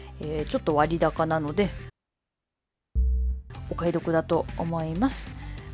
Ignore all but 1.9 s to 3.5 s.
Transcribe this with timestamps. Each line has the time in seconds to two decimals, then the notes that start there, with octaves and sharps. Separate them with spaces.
2.96 B1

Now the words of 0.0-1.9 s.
えー、ちょっと割高なので